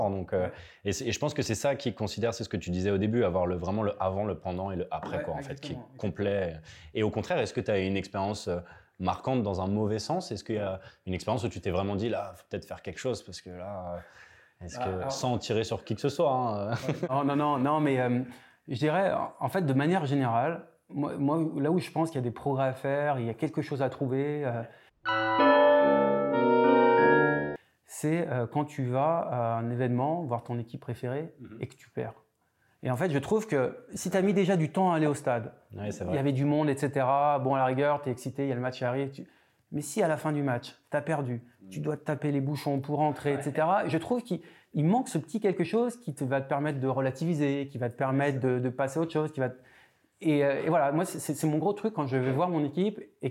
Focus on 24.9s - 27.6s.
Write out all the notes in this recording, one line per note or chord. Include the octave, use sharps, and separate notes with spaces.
A2 B5 E6 F#6
C#4 A4 B4 D5
C#2
B2 A#4
C#4 C5
D2 G#6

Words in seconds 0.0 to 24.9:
Hein, donc, et, je pense que c'est ça qui considère, c'est ce que tu disais au début, avoir le vraiment le avant, le pendant et le après quoi en fait, qui est complet. Et au contraire, est-ce que tu as une expérience marquante dans un mauvais sens? Est-ce qu'il y a une expérience où tu t'es vraiment dit là, faut peut-être faire quelque chose parce que là est-ce que, ah, sans tirer sur qui que ce soit hein, oh, Non, non, non, mais euh, je dirais, en fait, de manière générale, moi, moi là où je pense qu'il y a des progrès à faire, il y a quelque chose à trouver, euh,